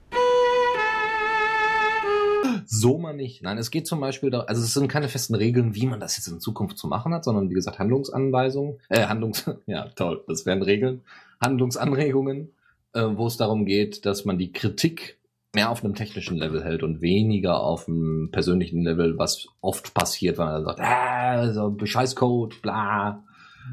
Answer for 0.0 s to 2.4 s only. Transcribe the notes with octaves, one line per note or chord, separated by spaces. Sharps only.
B4
A4
G#4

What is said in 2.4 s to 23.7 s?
so mal nicht. Nein, es geht zum Beispiel, da, also es sind keine festen Regeln, wie man das jetzt in Zukunft zu machen hat, sondern wie gesagt Handlungsanweisungen, äh, Handlungs, ja toll, das wären Regeln, Handlungsanregungen, äh, wo es darum geht, dass man die Kritik mehr auf einem technischen Level hält und weniger auf einem persönlichen Level, was oft passiert, wenn man dann sagt, ah, so Bescheißcode, bla.